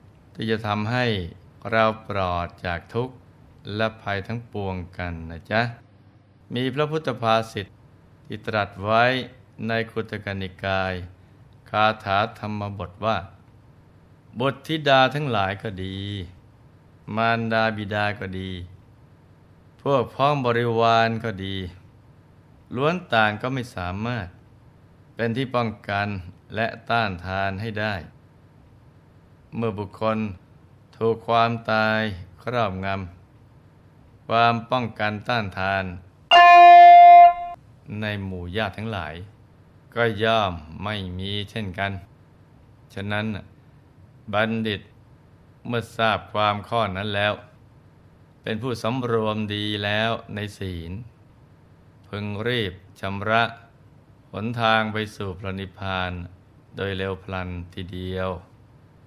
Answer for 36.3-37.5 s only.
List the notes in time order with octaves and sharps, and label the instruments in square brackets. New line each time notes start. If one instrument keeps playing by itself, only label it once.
[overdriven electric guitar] F5 C6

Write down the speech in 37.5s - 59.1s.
ในหมู่ญาติทั้งหลายก็ย่อมไม่มีเช่นกันฉะนั้นบัณฑิตเมื่อทราบความข้อนั้นแล้วเป็นผู้สำรวมดีแล้วในศีลพึงรีบชำระหนทางไปสู่พระนิพพานโดยเร็วพลันทีเดียว